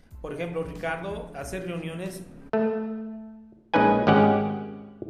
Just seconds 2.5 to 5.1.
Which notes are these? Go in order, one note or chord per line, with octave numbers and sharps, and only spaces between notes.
A3
A#1 G#3 C#4 D#4 B4 G#5
G#1 G#3 C#4 G4 F#5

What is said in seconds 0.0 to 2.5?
Por ejemplo, Ricardo hace reuniones